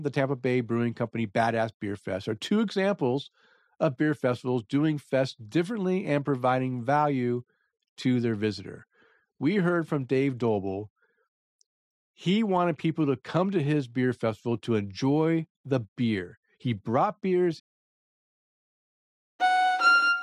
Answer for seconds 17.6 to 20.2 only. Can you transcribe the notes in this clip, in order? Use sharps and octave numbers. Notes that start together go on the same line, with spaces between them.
F#5
F6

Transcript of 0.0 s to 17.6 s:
the Tampa Bay Brewing Company Badass Beer Fest are two examples of beer festivals doing fest differently and providing value to their visitor. We heard from Dave Doble. He wanted people to come to his beer festival to enjoy the beer. He brought beers